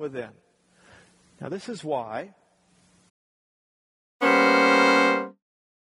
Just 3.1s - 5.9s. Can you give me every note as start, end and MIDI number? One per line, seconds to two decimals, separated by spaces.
4.22 5.25 55
4.22 5.25 58
4.22 5.25 59
4.22 5.25 61
4.22 5.25 70
4.22 5.25 72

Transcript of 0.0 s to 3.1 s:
within. Now, this is why